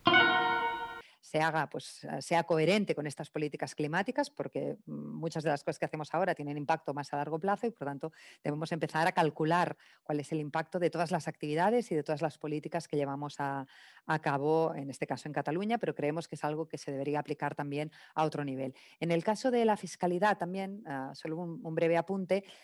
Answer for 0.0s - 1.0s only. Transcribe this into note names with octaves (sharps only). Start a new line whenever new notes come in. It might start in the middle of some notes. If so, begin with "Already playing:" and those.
F4
F#5
A#4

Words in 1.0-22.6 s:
se haga pues, ah, sea coherente con estas políticas climáticas, porque muchas de las cosas que hacemos ahora tienen impacto más a largo plazo y por tanto debemos empezar a calcular cuál es el impacto de todas las actividades y de todas las políticas que llevamos a, a cabo, en este caso en Cataluña, pero creemos que es algo que se debería aplicar también a otro nivel. En el caso de la fiscalidad también, ah, solo un, breve apunte,